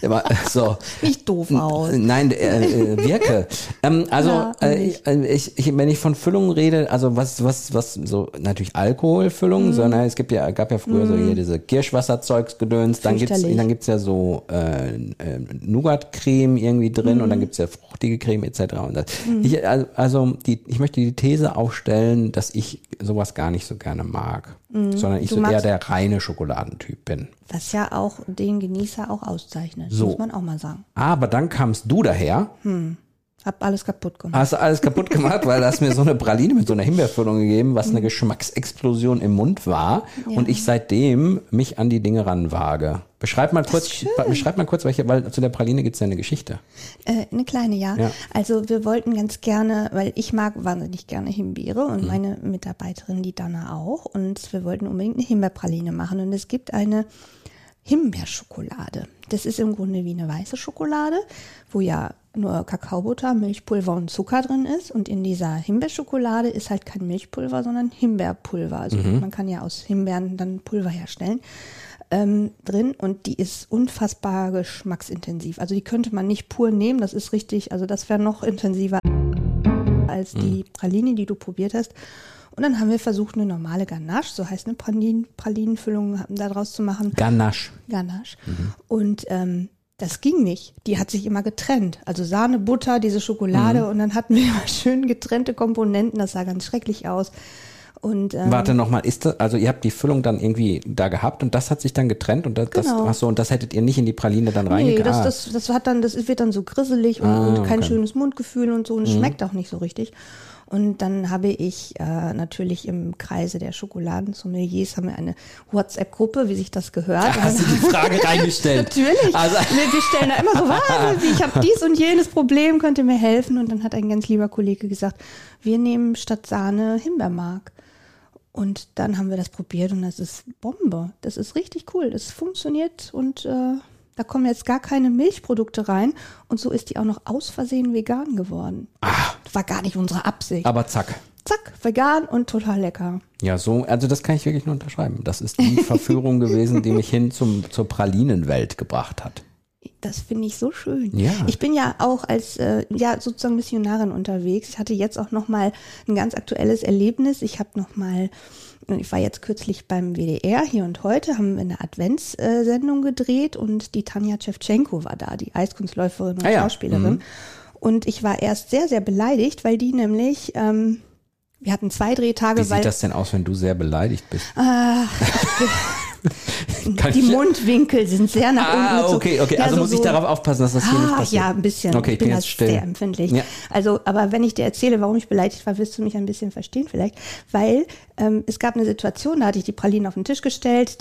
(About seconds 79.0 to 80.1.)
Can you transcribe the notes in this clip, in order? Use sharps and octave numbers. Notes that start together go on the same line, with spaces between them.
C#2 F3
E1
G1 G#3 A3 C4
D#2 B2 G#3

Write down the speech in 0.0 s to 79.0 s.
so. nicht doof aus. Nein, äh, äh, wirke. ähm, also Ja, äh, nicht. ich, ich, wenn ich von Füllung rede, also was, was, was so natürlich Alkoholfüllung, Mhm. sondern es gibt ja, gab ja früher so hier diese Kirschwasserzeugsgedöns, dann gibt's, Fürchterlich. dann gibt's ja so äh, äh, Nougat-Creme irgendwie drin und dann Mhm. gibt's ja fruchtige Creme etc. Und das, ich, also, die, ich möchte die These aufstellen, dass ich sowas gar nicht so gerne mag, sondern ich Mhm. Du so eher der reine Schokoladentyp bin. Was ja auch den Genießer auch auszeichnet, So. muss man auch mal sagen. Aber dann kamst du daher Hab alles kaputt gemacht. Hast du alles kaputt gemacht, weil du hast mir so eine Praline mit so einer Himbeerfüllung gegeben, was eine Geschmacksexplosion im Mund war und ich seitdem mich an die Dinge ranwage. Beschreib mal kurz, beschreib mal kurz, welche, weil zu der Praline gibt's ja eine Geschichte. Äh, eine kleine, ja. Ja. Also wir wollten ganz gerne, weil ich mag wahnsinnig gerne Himbeere Mhm. und meine Mitarbeiterin, die Dana auch. Und wir wollten unbedingt eine Himbeerpraline machen. Und es gibt eine Himbeerschokolade. Das ist im Grunde wie eine weiße Schokolade, wo ja nur Kakaobutter, Milchpulver und Zucker drin ist. Und in dieser Himbeerschokolade ist halt kein Milchpulver, sondern Himbeerpulver. Also man kann ja aus Himbeeren dann Pulver herstellen ähm, drin und die ist unfassbar geschmacksintensiv. Also die könnte man nicht pur nehmen, das ist richtig, also das wäre noch intensiver